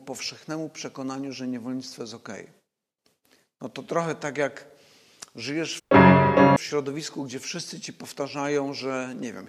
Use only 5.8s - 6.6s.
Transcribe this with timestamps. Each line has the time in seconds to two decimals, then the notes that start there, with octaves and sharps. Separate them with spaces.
5.91 F#2 C#3 G3 C#4
6.37 C#3 G3 C#4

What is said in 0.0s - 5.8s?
powszechnemu przekonaniu, że niewolnictwo jest ok. No to trochę tak jak żyjesz